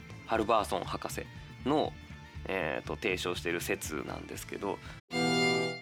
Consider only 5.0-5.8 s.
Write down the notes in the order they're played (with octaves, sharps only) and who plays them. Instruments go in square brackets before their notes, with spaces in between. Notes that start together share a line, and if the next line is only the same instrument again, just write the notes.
[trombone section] A1 B3 [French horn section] B2 E3 [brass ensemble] G4 [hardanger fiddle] F5